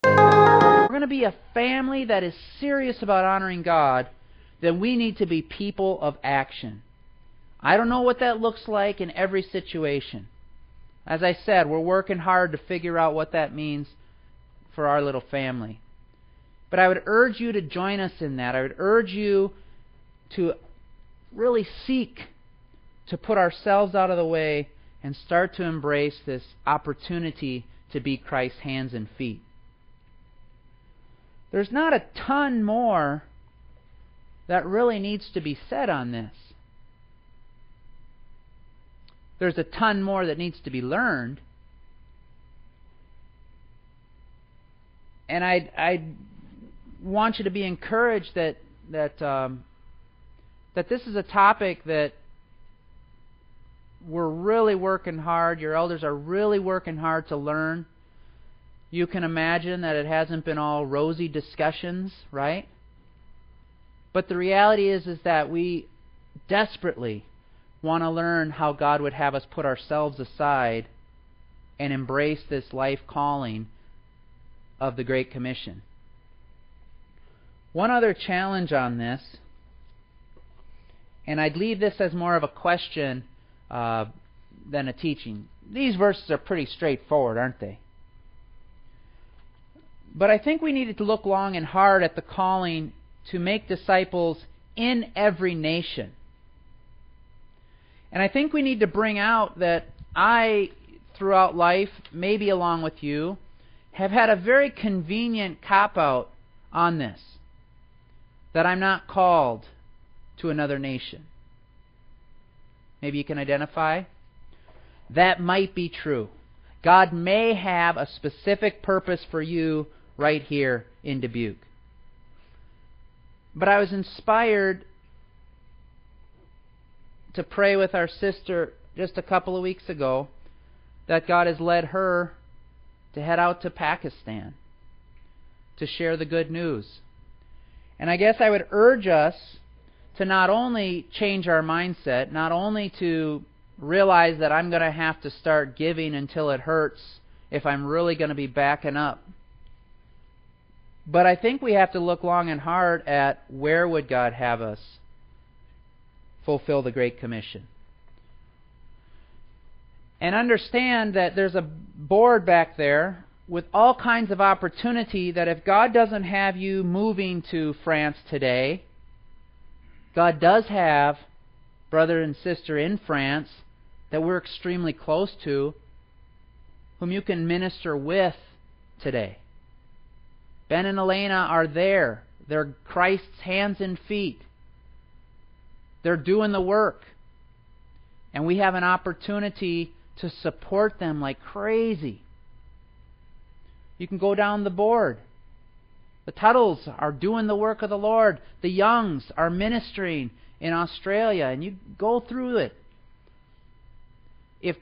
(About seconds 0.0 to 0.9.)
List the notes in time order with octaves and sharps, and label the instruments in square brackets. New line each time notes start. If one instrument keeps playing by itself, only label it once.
[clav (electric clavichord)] G#1 G#2 D#3 C5
G#4
G#4
A#4
G2 F3 G#3 G#4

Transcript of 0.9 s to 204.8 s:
going to be a family that is serious about honoring God, then we need to be people of action. I don't know what that looks like in every situation. As I said, we're working hard to figure out what that means for our little family. But I would urge you to join us in that. I would urge you to really seek to put ourselves out of the way and start to embrace this opportunity to be Christ's hands and feet. There's not a ton more that really needs to be said on this there's a ton more that needs to be learned. And I I want you to be encouraged that that um, that this is a topic that we're really working hard. Your elders are really working hard to learn. You can imagine that it hasn't been all rosy discussions, right? But the reality is is that we desperately want to learn how God would have us put ourselves aside and embrace this life calling of the Great Commission. One other challenge on this, and I'd leave this as more of a question uh, than a teaching. These verses are pretty straightforward, aren't they? But I think we needed to look long and hard at the calling to make disciples in every nation. And I think we need to bring out that I, throughout life, maybe along with you, have had a very convenient cop out on this that I'm not called to another nation. Maybe you can identify? That might be true. God may have a specific purpose for you right here in Dubuque. But I was inspired to pray with our sister just a couple of weeks ago that God has led her to head out to Pakistan to share the good news. And I guess I would urge us to not only change our mindset, not only to realize that I'm going to have to start giving until it hurts if I'm really going to be backing up. But I think we have to look long and hard at where would God have us fulfill the Great Commission. And understand that there's a board back there with all kinds of opportunity that if God doesn't have you moving to France today, God does have brother and sister in France that we're extremely close to whom you can minister with today. Ben and Elena are there. They're Christ's hands and feet. They're doing the work. And we have an opportunity to support them like crazy. You can go down the board. The Tuttles are doing the work of the Lord. The Youngs are ministering in Australia, and you go through it. If